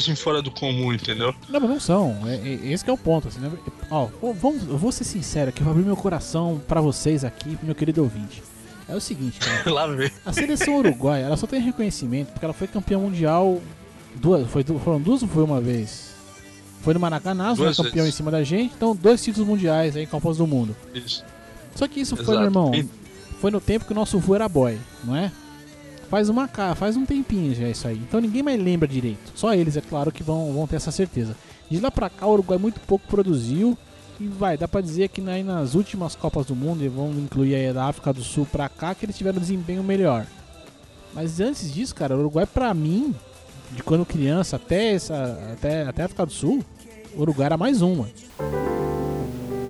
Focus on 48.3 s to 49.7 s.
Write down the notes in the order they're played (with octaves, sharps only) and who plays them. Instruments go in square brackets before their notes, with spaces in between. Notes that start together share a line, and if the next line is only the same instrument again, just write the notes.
[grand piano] D2 A4 C5
G4 B4
D3 G3 C4
F4 A4
D2 G4
D3 G3 C4
B2
G3 B3
G4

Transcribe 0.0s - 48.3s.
assim fora do comum, entendeu? Não, mas não são. É, é, esse é o ponto. Assim, né? Ó, vamos, eu vou ser sincero aqui, eu vou abrir meu coração para vocês aqui, meu querido ouvinte. É o seguinte, cara. Lá vem. A seleção uruguaia, ela só tem reconhecimento porque ela foi campeã mundial duas, foi, foram duas ou foi uma vez? Foi no Maracanã, foi campeão vezes. em cima da gente, então dois títulos mundiais aí, Copas do Mundo. Isso. Só que isso Exato. foi, meu irmão, foi no tempo que o nosso voo era boy, não é? Faz uma faz um tempinho já isso aí. Então ninguém mais lembra direito. Só eles, é claro, que vão, vão ter essa certeza. De lá pra cá, o Uruguai muito pouco produziu. E vai, dá pra dizer que aí nas últimas Copas do Mundo, e vamos incluir aí da África do Sul pra cá, que eles tiveram um desempenho melhor. Mas antes disso, cara, o Uruguai pra mim, de quando criança até, essa, até, até a África do Sul, o Uruguai era mais uma.